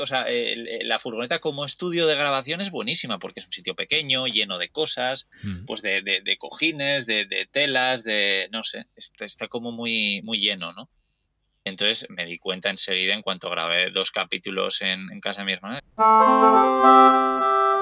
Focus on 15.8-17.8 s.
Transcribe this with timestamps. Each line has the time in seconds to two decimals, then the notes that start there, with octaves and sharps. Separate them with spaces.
15.99 A3 A4
16.20 C5
16.27 C4
16.42 A4
16.52 G4 A4
16.63 C5
16.83 C4 E5
17.12 G4
17.41 G4